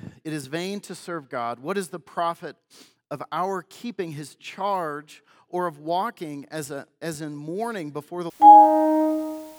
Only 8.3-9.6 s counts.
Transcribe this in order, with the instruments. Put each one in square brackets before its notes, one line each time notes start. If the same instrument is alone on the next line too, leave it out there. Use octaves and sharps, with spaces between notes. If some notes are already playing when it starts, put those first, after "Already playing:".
[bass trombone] D#4 [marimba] G#5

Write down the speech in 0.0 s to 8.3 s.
It is vain to serve God. What is the profit of our keeping his charge or of walking as, a, as in mourning before the